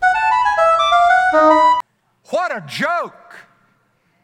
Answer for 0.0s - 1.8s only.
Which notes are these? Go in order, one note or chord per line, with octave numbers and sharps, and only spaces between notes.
F#5
A5
B5
G#5
E5
D6
F5
F#5
D#4
B5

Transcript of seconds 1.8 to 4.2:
What a joke!